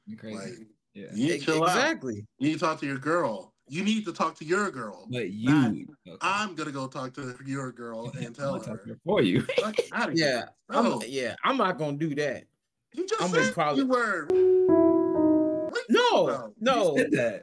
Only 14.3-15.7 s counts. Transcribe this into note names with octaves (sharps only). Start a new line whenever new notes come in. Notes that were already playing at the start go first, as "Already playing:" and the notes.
Already playing: F#4
E4
D#4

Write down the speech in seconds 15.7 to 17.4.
What you No, about? no, You said that.